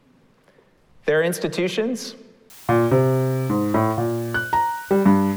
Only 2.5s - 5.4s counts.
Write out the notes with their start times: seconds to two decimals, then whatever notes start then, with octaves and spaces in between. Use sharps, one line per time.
2.69 A#2
2.91 C3
3.50 G#2
3.74 A2
3.98 A#2
4.34 F#6
4.53 A#5
4.91 G3
5.06 G2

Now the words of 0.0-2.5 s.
There are institutions